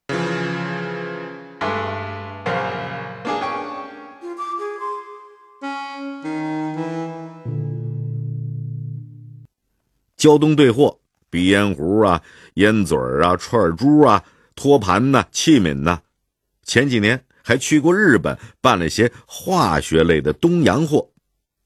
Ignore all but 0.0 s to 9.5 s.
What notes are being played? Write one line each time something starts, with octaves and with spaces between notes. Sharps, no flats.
C#3 E3 F3
G2 G#3 A3
A#1 F#2 C#3 A#4 C5
A#3 D4 G#4
C#4 G5 C#6
F4
D6
G#4
C6
C#4
D#3
E3
A#2 D3